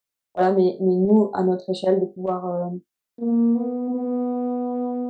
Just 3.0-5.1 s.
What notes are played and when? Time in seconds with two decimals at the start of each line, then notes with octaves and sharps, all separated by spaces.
3.19 A#3
3.55 B3
3.91 B3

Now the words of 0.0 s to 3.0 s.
voilà, mais, mais nous, à notre échelle, de pouvoir